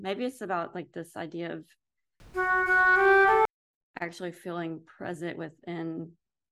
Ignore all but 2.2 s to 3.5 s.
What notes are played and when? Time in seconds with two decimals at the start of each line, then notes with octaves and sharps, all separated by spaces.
2.34 F#4
2.66 F#4
2.96 G4
3.27 A4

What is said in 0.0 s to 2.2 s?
Maybe it's about like this idea of